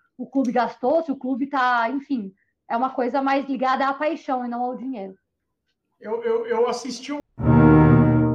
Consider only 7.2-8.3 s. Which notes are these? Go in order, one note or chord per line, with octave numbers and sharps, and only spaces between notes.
D#2 B2 D#3